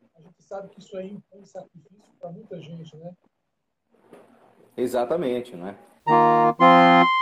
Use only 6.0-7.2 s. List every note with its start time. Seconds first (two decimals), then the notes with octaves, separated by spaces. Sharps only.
6.07 D#3 A#3 F4 A#5
6.60 F3 C4 F4 C6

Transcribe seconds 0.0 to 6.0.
A gente sabe que isso aí impõe sacrifício para muita gente, né? Exatamente, né?